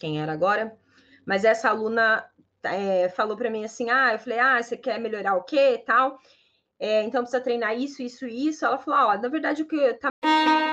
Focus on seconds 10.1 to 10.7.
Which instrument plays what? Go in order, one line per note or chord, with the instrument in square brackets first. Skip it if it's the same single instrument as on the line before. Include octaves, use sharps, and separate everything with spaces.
[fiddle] D#4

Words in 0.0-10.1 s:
quem era agora, mas essa aluna é, falou para mim assim: ah, eu falei, ah, você quer melhorar o quê tal? É, então precisa treinar isso, isso, isso. Ela falou: ó, na verdade, o que está